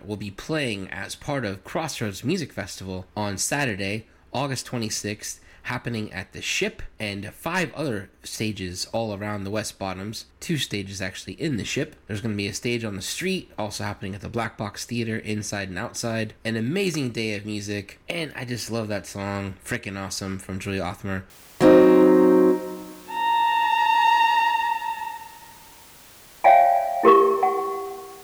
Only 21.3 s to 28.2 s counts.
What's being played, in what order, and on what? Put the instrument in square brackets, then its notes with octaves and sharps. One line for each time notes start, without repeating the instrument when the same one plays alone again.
[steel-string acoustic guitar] F#3 C4 D#4
[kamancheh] A5 A#5
[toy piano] C#5 D5 E5 F5 G5 G#5
E4 G4 A#4 C#6
F#5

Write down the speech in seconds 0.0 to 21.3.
will be playing as part of Crossroads Music Festival on Saturday, August 26th happening at the ship and five other stages all around the West Bottoms. Two stages actually in the ship. There's going to be a stage on the street, also happening at the Black Box Theater, inside and outside. An amazing day of music, and I just love that song. Freaking awesome from Julia Othmer.